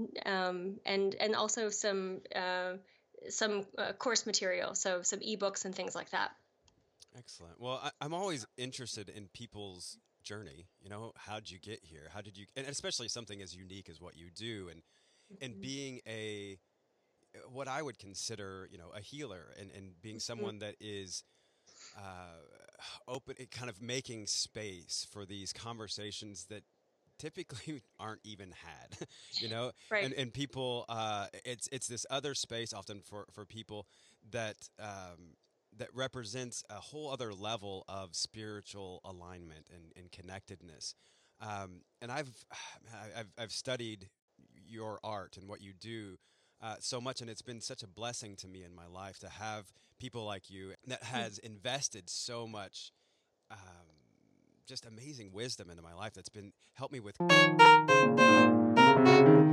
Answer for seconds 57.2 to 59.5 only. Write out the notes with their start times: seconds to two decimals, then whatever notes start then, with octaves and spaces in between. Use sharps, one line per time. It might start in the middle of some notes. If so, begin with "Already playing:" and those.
Already playing: F3
57.30 D#3 C#5
57.59 A#4
57.88 C#3 C5
58.03 A#2
58.18 A#2 C5
58.28 G#2
58.37 A#2
58.77 C3 A#4
58.87 C#3
58.96 C3
59.06 C#3 F#4
59.16 C#3
59.26 D#3
59.36 D#3